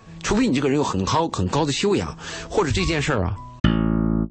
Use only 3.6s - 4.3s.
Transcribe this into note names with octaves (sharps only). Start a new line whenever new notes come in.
A1